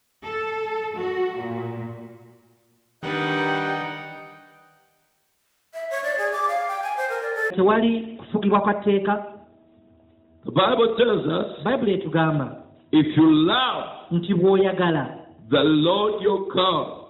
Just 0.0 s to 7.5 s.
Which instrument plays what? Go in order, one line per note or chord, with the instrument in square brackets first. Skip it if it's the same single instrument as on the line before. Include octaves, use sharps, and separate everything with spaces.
[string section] A4
F#4
A#2
[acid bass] D#3 [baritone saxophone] G3 [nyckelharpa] D4 B4 [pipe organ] D#4 F#5 G5
[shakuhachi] E5
C#5
D5
G#4
D6
F5
G5
G#5
C5
A#4
D5
A4